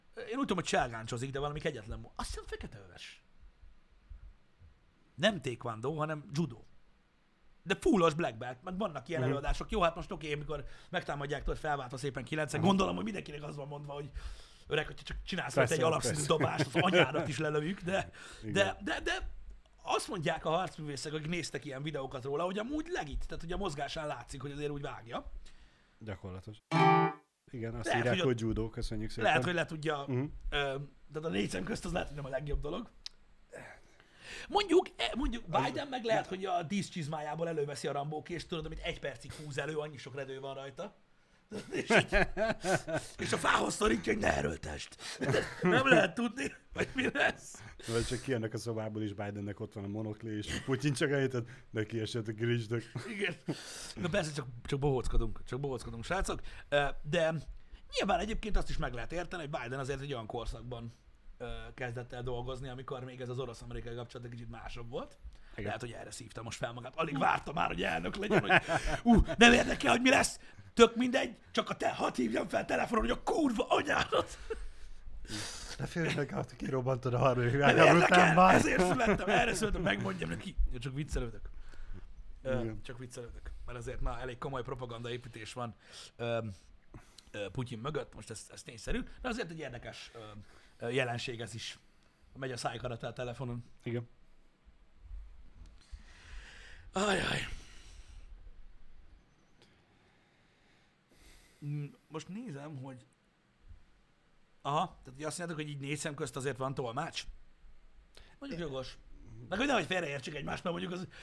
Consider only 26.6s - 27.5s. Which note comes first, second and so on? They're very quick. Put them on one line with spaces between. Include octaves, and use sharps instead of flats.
E3 D3 G4